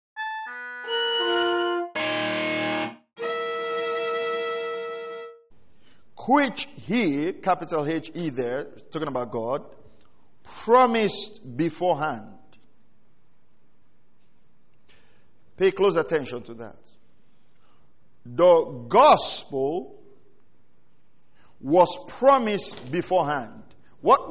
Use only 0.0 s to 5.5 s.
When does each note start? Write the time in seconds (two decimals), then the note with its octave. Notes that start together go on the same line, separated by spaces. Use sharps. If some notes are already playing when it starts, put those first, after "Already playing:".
0.17 A5
0.47 B3
0.85 A#4 F#6
1.20 F4
1.96 A#2 D#4
3.18 A#4 E5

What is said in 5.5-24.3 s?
which he, capital H E there, talking about God, promised beforehand. Pay close attention to that. The gospel was promised beforehand. What,